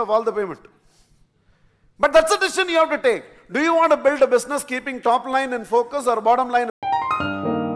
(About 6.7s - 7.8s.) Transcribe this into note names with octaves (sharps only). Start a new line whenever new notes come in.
G5
A#5
C6
D#6
G2 F6
D#3 A#3